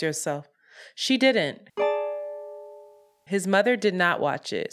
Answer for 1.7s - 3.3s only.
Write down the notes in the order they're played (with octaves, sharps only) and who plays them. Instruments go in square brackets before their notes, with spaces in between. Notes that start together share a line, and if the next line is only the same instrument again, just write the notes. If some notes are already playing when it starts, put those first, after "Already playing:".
[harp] G#4 D5 A5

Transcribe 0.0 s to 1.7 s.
yourself? She didn't.